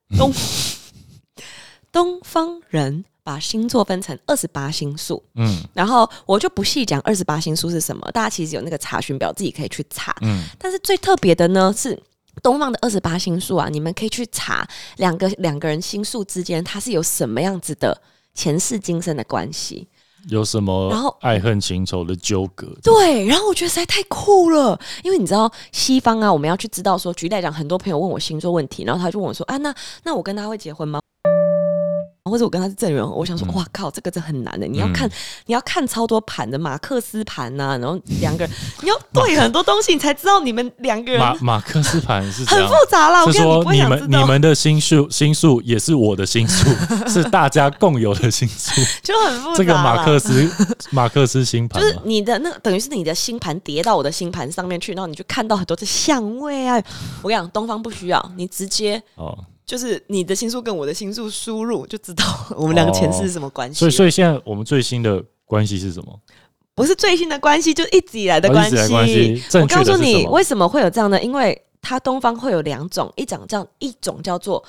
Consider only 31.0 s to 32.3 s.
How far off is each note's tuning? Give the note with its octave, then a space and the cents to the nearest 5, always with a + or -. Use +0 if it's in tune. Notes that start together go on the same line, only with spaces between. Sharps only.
F3 -25 D5 +0